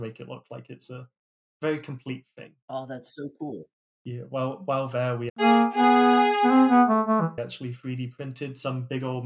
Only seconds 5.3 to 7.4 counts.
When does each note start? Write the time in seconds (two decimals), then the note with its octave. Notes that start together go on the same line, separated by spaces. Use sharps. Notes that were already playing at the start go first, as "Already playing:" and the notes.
5.39 A#3 G#4
5.76 B3 G#4
6.44 B3
6.51 C4
6.70 B3
6.89 A3
7.07 A3
7.21 E3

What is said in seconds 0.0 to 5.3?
make it look like it's a very complete thing. Oh, that's so cool. Yeah, while while there, we